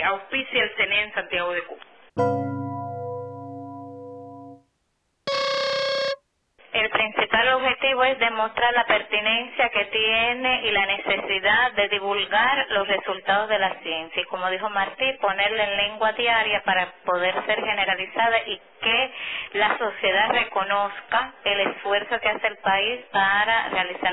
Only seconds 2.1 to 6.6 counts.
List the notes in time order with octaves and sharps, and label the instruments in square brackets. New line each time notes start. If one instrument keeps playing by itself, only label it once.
[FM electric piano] G#2 C3 C#4 B4 F5 B5
[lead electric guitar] C5 C#5